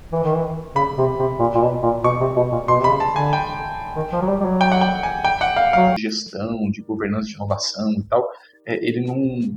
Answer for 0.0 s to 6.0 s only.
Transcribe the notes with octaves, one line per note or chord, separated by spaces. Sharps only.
E3
D#3
E3
C#3 B5
C3
C3
A#2
A#2
B2
A#2
B2 C#6
C3
B2
A#2
B2 C6
C3 B5
C#3
A5
D3 G#5
G5
D#3
F3
F#3
G3
G3
F#3
G5
F#5
G5
G#5
G5
F#5
F5
F#3 F5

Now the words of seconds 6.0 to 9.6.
gestão, de governança de inovação e tal, é, ele não.